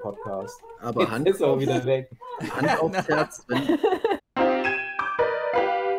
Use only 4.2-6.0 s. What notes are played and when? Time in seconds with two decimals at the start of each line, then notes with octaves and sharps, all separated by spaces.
4.37 C4 D#4 F4 G4
4.64 G5 G#6 D#7 E7
4.99 D6 G6
5.19 A#4 B4 D5 D#5
5.53 G4 B4 F5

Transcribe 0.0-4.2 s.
Podcast. aber Jetzt Hand, ist auch wieder weg. Hand aufs Herz, wenn,